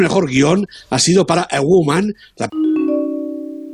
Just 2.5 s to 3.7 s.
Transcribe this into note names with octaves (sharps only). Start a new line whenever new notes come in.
D#4
F#4
C#4
D5